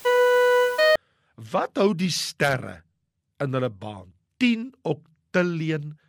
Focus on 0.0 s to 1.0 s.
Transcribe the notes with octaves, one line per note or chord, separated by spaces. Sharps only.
B4
D#5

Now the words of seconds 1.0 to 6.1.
wat hou die sterre in hulle baan? 10 oktiljoen